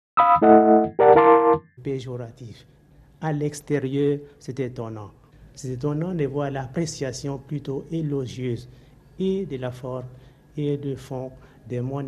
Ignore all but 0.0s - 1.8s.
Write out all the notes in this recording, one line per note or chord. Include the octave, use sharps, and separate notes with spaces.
F5 B5 D#6 E6
A3 E4 A4 D#5 E5 F#5
G4 A#4 D5 F#5 A5
E4 A#4 F5 A5 C6 D6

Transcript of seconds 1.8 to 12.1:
péjoratif. À l'extérieur, c'est étonnant. C'est étonnant de voir l'appréciation plutôt élogieuse et de la forme et de fond de mon